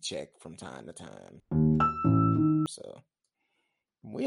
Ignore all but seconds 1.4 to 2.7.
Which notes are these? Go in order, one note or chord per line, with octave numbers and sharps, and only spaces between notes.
D#2
E6
A1
D#3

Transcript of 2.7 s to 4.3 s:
So we